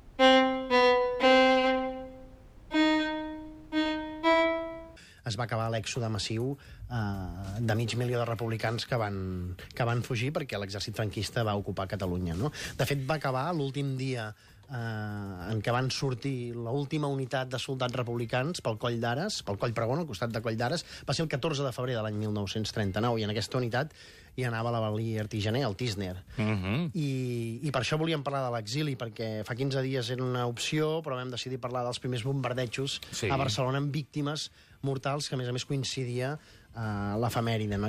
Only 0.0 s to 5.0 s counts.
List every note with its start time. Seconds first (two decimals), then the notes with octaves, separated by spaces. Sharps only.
0.19 C4
0.71 B3
1.21 C4
2.72 D#4
3.73 D#4
4.24 E4